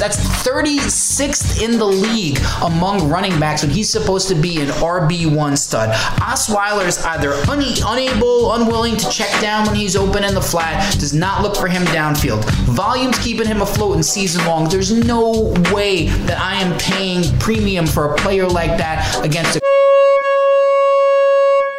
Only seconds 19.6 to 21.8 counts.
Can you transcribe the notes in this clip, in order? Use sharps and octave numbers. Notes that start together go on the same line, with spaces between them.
C#5
C#5